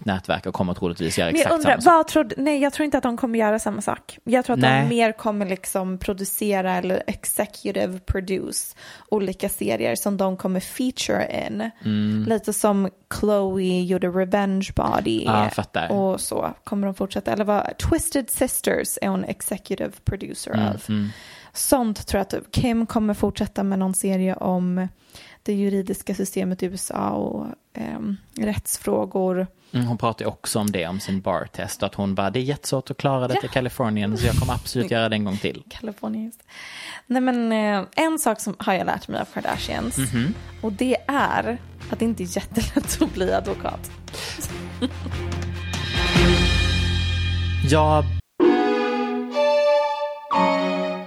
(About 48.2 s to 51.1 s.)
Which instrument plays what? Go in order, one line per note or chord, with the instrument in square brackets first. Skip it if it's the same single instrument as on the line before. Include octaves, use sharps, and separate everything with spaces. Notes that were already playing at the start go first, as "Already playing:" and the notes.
[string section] B3 G#4 [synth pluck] D4 D#4 F4
[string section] D5 A5
[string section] F#3 C#4 D#5 [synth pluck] A5 A#5 C#6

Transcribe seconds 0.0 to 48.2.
nätverk och kommer troligtvis göra exakt undrar, samma sak. tror, nej jag tror inte att de kommer göra samma sak. Jag tror att Nej. de mer kommer liksom producera eller executive produce olika serier som de kommer feature in. Mm. Lite som Chloe gjorde Revenge Body fattar. och så kommer de fortsätta. Eller vad, Twisted Sisters är hon executive producer Mm, av. Sånt tror jag att Kim kommer fortsätta med någon serie om det juridiska systemet i USA och ehm, rättsfrågor. Mm, hon pratar också om det, om sin bartest. Att hon bara, det är jättesvårt att klara det Ja. till Kalifornien så jag kommer absolut göra det en gång till. Kalifornien. Nej men eh, en sak som har jag lärt mig av Kardashians Mhm. och det är att det inte är jättelätt att bli advokat. Jag